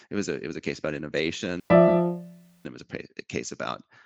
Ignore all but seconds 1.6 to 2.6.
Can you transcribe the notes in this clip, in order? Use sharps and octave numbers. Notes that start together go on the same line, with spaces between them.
F3 D5 E5
F3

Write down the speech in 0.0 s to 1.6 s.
It was a it was a case about innovation.